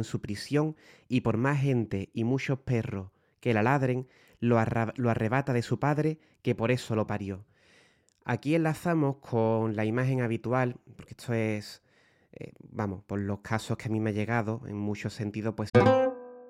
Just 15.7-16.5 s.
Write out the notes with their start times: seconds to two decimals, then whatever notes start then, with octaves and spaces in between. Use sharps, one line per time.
15.75 B2
15.80 G3
15.86 C4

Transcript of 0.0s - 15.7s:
su prisión y por más gente y muchos perros que la ladren, lo, lo arrebata de su padre que por eso lo parió. Aquí enlazamos con la imagen habitual, porque esto es, eh, vamos, por los casos que a mí me ha llegado, en muchos sentidos, pues